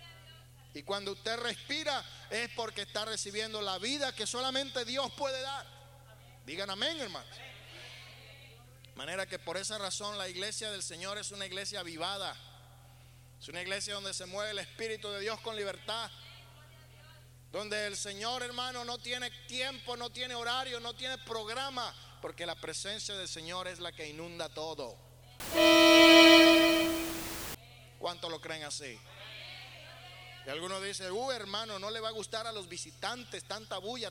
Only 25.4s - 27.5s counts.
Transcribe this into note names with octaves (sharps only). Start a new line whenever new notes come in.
E4 D#5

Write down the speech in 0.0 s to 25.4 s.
Y cuando usted respira es porque está recibiendo la vida que solamente Dios puede dar. Digan amén, hermano manera que por esa razón la iglesia del Señor es una iglesia avivada. Es una iglesia donde se mueve el Espíritu de Dios con libertad. Donde el Señor, hermano, no tiene tiempo, no tiene horario, no tiene programa. Porque la presencia del Señor es la que inunda todo.